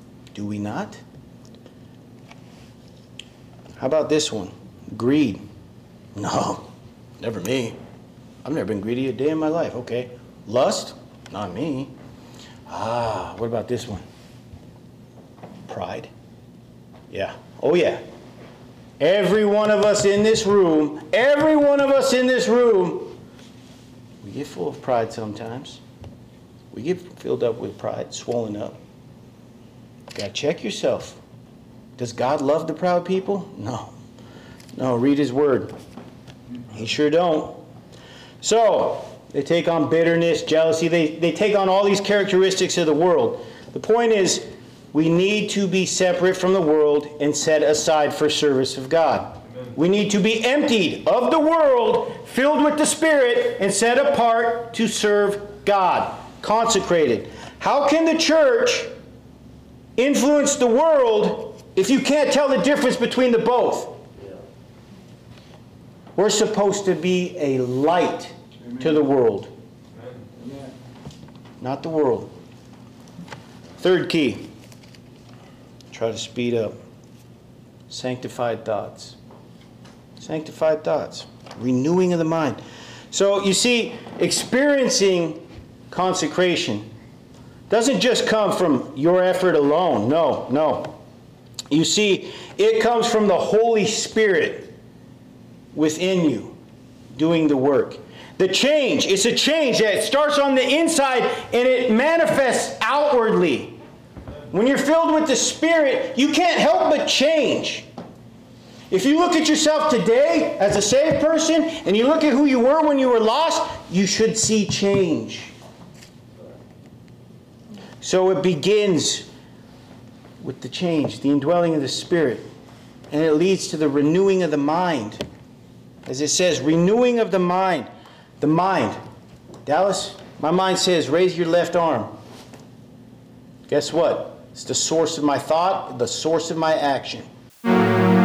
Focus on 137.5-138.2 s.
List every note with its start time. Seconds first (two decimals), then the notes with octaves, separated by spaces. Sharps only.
137.64 A2 F#3 A#3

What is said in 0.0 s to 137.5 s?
Do we not? How about this one? Greed. No, never me. I've never been greedy a day in my life. Okay. Lust? Not me. Ah, what about this one? Pride. Yeah. Oh, yeah. Every one of us in this room, every one of us in this room, we get full of pride sometimes. We get filled up with pride, swollen up. gotta check yourself. Does God love the proud people? No. No, read his word. He sure don't. So, they take on bitterness, jealousy, they, they take on all these characteristics of the world. The point is, we need to be separate from the world and set aside for service of God. We need to be emptied of the world, filled with the Spirit, and set apart to serve God. Consecrated. How can the church influence the world if you can't tell the difference between the both? We're supposed to be a light to the world, not the world. Third key. Try to speed up. Sanctified thoughts. Sanctified thoughts. Renewing of the mind. So you see, experiencing consecration doesn't just come from your effort alone. No, no. You see, it comes from the Holy Spirit within you doing the work. The change, it's a change that starts on the inside and it manifests outwardly. When you're filled with the Spirit, you can't help but change. If you look at yourself today as a saved person and you look at who you were when you were lost, you should see change. So it begins with the change, the indwelling of the Spirit, and it leads to the renewing of the mind. As it says, renewing of the mind. The mind. Dallas, my mind says, raise your left arm. Guess what? It's the source of my thought, the source of my action.